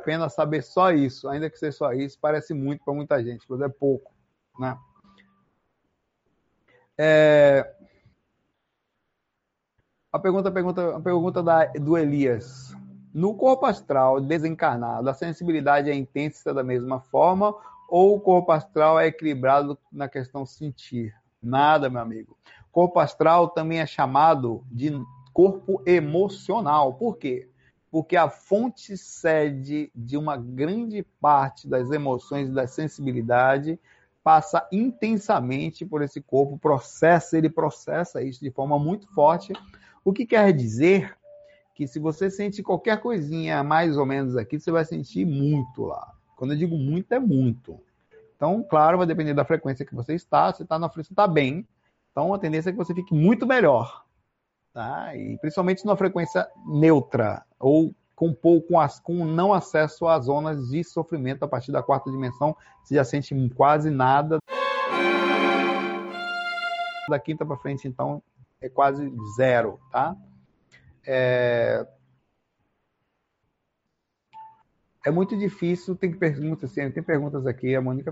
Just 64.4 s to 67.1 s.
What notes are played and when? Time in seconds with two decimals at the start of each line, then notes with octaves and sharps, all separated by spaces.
64.50 B3 C5 C#5 A5
64.88 D3 G3 A3 C#4 F4 G5
66.11 F5